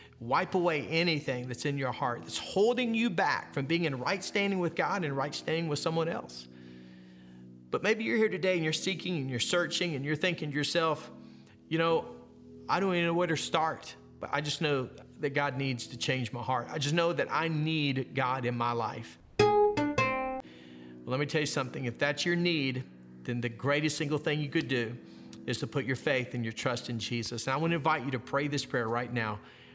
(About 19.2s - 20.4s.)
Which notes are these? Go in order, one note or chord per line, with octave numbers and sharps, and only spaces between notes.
G#4
D4
C4